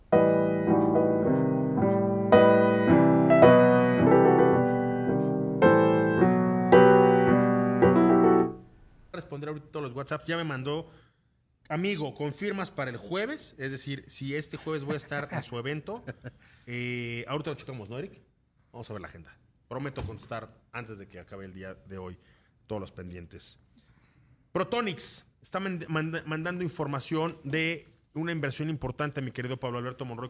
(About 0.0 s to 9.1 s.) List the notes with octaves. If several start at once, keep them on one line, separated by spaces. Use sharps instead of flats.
A2 E3 G3 B4 D#5
A2 E3 G3 D#4 F#4
B4 D#5
C3 D#3 G3
A2 G3
A2 G3 B4 D#5
C3 E3 G3
E5
B2 F#3 B4 D#5
C3 E3 G3
A4
G4 B4
F#4 A4
G4 B4
B2 G3
C3 D#3 G3
A2 E3 G3 A4 C5
B2 F#3
B2 F#3 G4 B4
B2 G3
B2 F#3 G4 B4
E4
E4 G4
F#4 A4